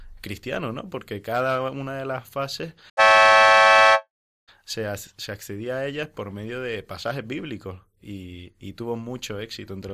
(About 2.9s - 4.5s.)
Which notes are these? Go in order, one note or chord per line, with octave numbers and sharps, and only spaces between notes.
C#5 E5 G5 A5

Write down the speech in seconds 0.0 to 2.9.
cristiano, ¿no? Porque cada una de las fases